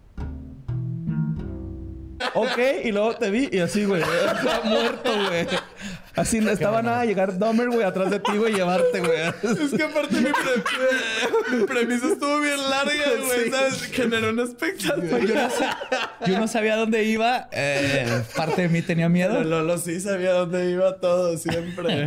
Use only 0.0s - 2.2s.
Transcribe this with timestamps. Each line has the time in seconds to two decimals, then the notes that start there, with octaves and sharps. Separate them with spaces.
0.18 D2 C3
0.68 B2 E3
1.07 D#3 A3
1.36 G1 C2 F#2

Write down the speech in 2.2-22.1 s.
ok, y luego te vi y así, güey. Estaba muerto, güey. Así no estaba nada llegar Dahmer, güey, atrás de ti, güey, y llevarte, güey. Es que aparte mi, pre- mi premisa estuvo bien larga, güey. ¿Sabes? Generó una expectativa. Yo no, sa- yo no sabía dónde iba. Eh, parte de mí tenía miedo. Pero Lolo sí sabía dónde iba todo siempre.